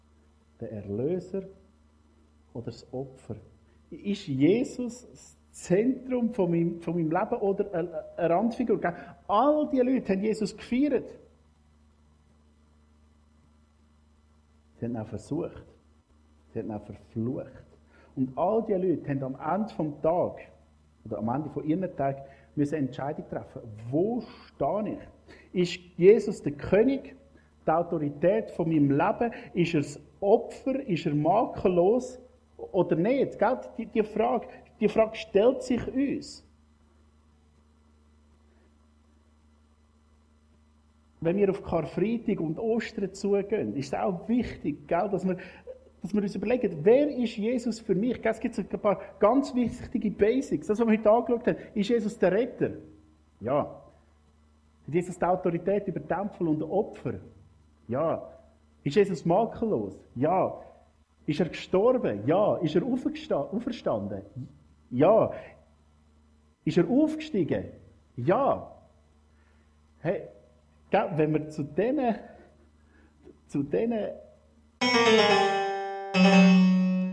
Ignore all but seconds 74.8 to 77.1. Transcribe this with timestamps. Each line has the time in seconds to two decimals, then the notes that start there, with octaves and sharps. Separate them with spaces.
74.82 B3
74.94 A#3
75.06 A3
75.18 G#3
75.30 G3
76.14 F#3
76.24 G3
76.32 F#3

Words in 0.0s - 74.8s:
der Erlöser oder das Opfer? Ist Jesus das Zentrum von meinem, von meinem Leben oder eine Randfigur? All die Leute haben Jesus gefeiert. Sie haben auch versucht. Sie haben auch verflucht. Und all die Leute haben am Ende vom Tag oder am Ende von ihren Tag müssen Entscheidung treffen. Wo stehe ich? Ist Jesus der König? Die Autorität von meinem Leben? Ist er das Opfer? Ist er makellos? Oder nicht? Die, die, Frage, die Frage stellt sich uns. Wenn wir auf Karfreitag und Ostern zugehen, ist es auch wichtig, dass wir dass wir uns überlegen, wer ist Jesus für mich? Es gibt ein paar ganz wichtige Basics. Das, was wir heute angeschaut haben, ist Jesus der Retter? Ja. Hat Jesus die Autorität über Tempel und Opfer? Ja. Ist Jesus makellos? Ja. Ist er gestorben? Ja. Ist er auferstanden? Ja. Ist er aufgestiegen? Ja. Hey, wenn wir zu diesen, zu diesen